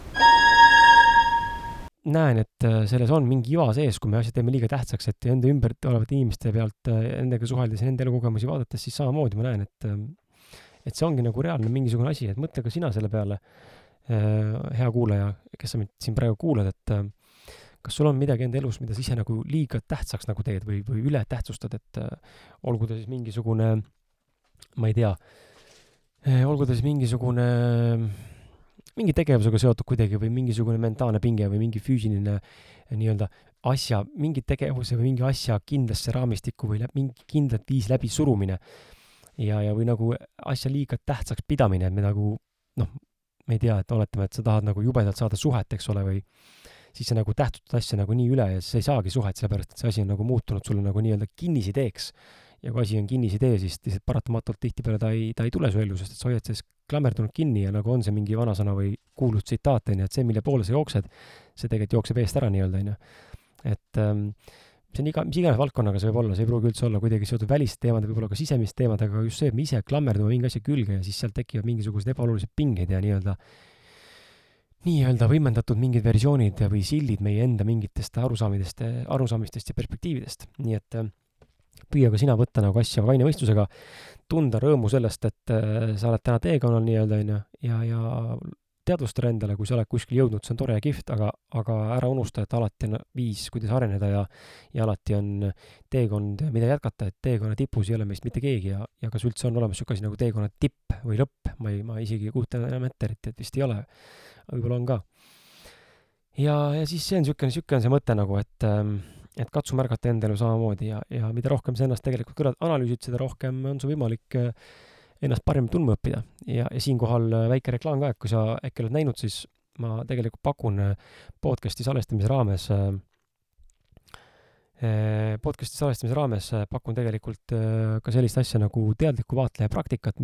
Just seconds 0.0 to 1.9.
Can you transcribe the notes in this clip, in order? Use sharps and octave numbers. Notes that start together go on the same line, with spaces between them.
A#5 G#6